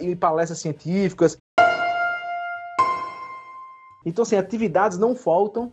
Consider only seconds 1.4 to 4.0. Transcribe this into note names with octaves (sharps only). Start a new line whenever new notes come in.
F5
C6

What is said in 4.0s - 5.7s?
Então, assim, atividades não faltam.